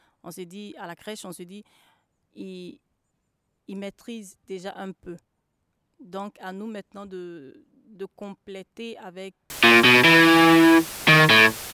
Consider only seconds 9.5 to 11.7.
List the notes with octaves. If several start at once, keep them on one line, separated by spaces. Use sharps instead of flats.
A#2
B2
E3
D#3
A2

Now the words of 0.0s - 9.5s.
on se dit, à la crèche, on se dit, ils maîtrisent déjà un peu. Donc, à nous maintenant de, de compléter avec